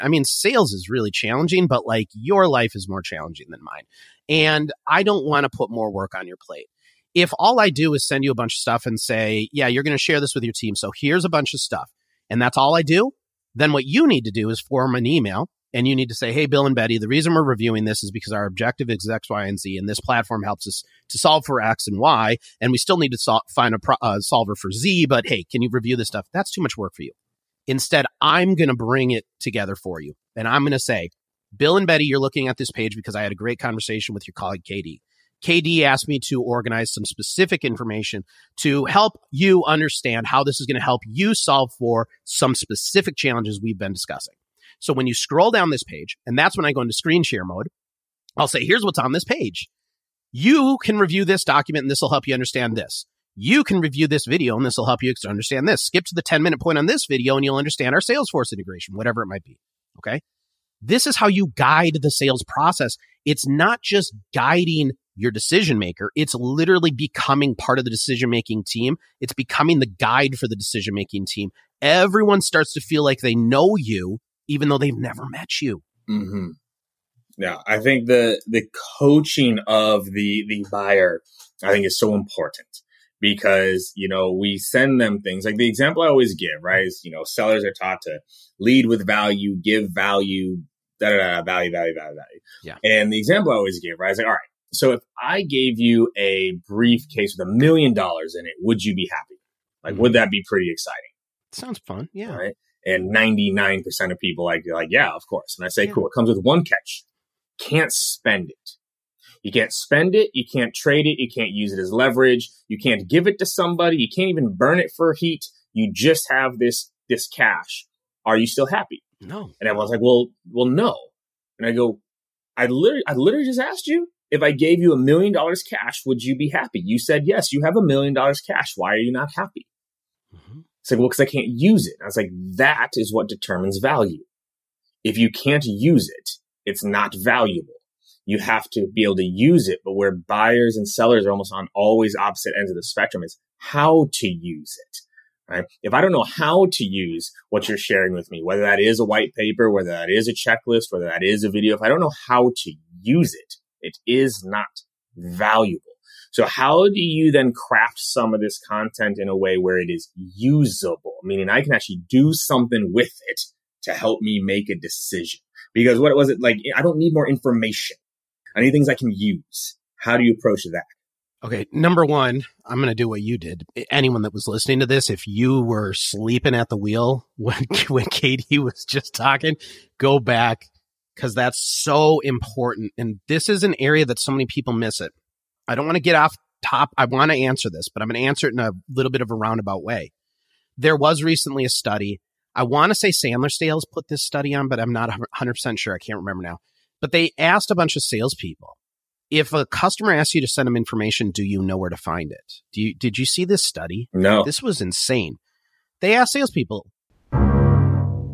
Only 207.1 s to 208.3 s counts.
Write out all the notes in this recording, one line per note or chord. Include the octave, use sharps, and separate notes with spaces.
C#2 G2 A#2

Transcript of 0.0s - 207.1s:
I mean, sales is really challenging, but like your life is more challenging than mine. And I don't want to put more work on your plate. If all I do is send you a bunch of stuff and say, yeah, you're going to share this with your team. So here's a bunch of stuff. And that's all I do. Then what you need to do is form an email and you need to say, Hey, Bill and Betty, the reason we're reviewing this is because our objective is X, Y, and Z, and this platform helps us to solve for X and Y, and we still need to sol- find a pro- uh, solver for Z, but hey, can you review this stuff? That's too much work for you. Instead, I'm going to bring it together for you. And I'm going to say, Bill and Betty, you're looking at this page because I had a great conversation with your colleague, KD. KD asked me to organize some specific information to help you understand how this is going to help you solve for some specific challenges we've been discussing. So when you scroll down this page, and that's when I go into screen share mode, I'll say, here's what's on this page. You can review this document and this will help you understand this. You can review this video and this will help you understand this. Skip to the 10 minute point on this video and you'll understand our Salesforce integration, whatever it might be. Okay. This is how you guide the sales process. It's not just guiding your decision maker. It's literally becoming part of the decision making team. It's becoming the guide for the decision making team. Everyone starts to feel like they know you, even though they've never met you. Mm-hmm. Yeah, I think the the coaching of the the buyer, I think, is so important because you know we send them things like the example I always give, right? Is you know sellers are taught to lead with value, give value, da da da, value, value, value, value. Yeah. And the example I always give, right? Is like, all right, so if I gave you a briefcase with a million dollars in it, would you be happy? Like, would hmm. that be pretty exciting? Sounds fun. Yeah. Right. And 99% of people like, like, yeah, of course. And I say, Yeah. cool. It comes with one catch. Can't spend it. You can't spend it. You can't trade it. You can't use it as leverage. You can't give it to somebody. You can't even burn it for heat. You just have this, this cash. Are you still happy? No. And everyone's like, well, well, no. And I go, I literally, I literally just asked you if I gave you a million dollars cash, would you be happy? You said yes. You have a million dollars cash. Why are you not happy? Mhm. It's like, well, because I can't use it. I was like, that is what determines value. If you can't use it, it's not valuable. You have to be able to use it. But where buyers and sellers are almost on always opposite ends of the spectrum is how to use it. Right? If I don't know how to use what you're sharing with me, whether that is a white paper, whether that is a checklist, whether that is a video, if I don't know how to use it, it is not valuable. So how do you then craft some of this content in a way where it is usable? Meaning I can actually do something with it to help me make a decision. Because what was it like? I don't need more information. I need things I can use. How do you approach that? Okay, number one, I'm going to do what you did. Anyone that was listening to this, if you were sleeping at the wheel when when KD was just talking, go back because that's so important. And this is an area that so many people miss it. I don't want to get off top. I want to answer this, but I'm going to answer it in a little bit of a roundabout way. There was recently a study. I want to say Sandler Sales put this study on, but I'm not 100% sure. I can't remember now. But they asked a bunch of salespeople if a customer asks you to send them information, do you know where to find it? Do you did you see this study? No. This was insane. They asked salespeople.